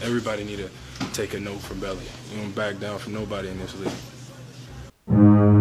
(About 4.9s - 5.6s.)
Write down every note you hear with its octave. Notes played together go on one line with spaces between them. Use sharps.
G#2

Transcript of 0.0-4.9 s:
Everybody need to take a note from Belly. You don't back down from nobody in this league.